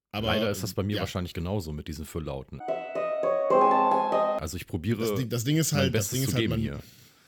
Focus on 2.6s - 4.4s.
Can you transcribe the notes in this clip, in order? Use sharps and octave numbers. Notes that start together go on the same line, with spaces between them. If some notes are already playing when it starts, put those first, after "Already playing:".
Already playing: D#4 F#5
E5
D#5
C#5
G#3 C4 E4 C5
G#5
A5
G#5
D#5